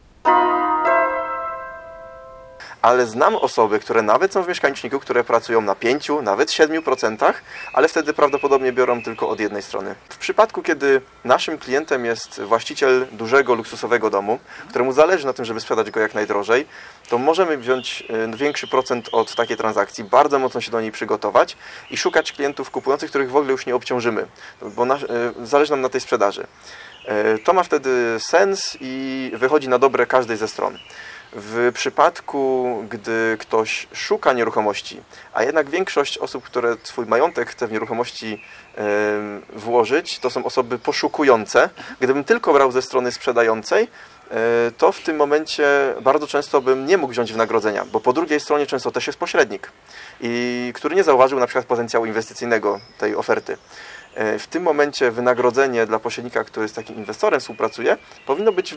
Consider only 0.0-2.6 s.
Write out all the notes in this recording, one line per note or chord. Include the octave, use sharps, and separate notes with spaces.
B3 D#4 F4 B5
C5 E5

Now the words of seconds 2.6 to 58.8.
ale znam osoby, które nawet są w mieszkaniczniku, które pracują na 5, nawet 7%, ale wtedy prawdopodobnie biorą tylko od jednej strony. W przypadku, kiedy naszym klientem jest właściciel dużego, luksusowego domu, któremu zależy na tym, żeby sprzedać go jak najdrożej, to możemy wziąć e, większy procent od takiej transakcji, bardzo mocno się do niej przygotować i szukać klientów kupujących, których w ogóle już nie obciążymy, bo e, zależy nam na tej sprzedaży. E, To ma wtedy sens i wychodzi na dobre każdej ze stron. W przypadku, gdy ktoś szuka nieruchomości, a jednak większość osób, które swój majątek chce w nieruchomości włożyć, to są osoby poszukujące. Gdybym tylko brał ze strony sprzedającej, e, to w tym momencie bardzo często bym nie mógł wziąć wynagrodzenia, bo po drugiej stronie często też jest pośrednik, i który nie zauważył na przykład potencjału inwestycyjnego tej oferty. E, W tym momencie wynagrodzenie dla pośrednika, który z takim inwestorem współpracuje, powinno być w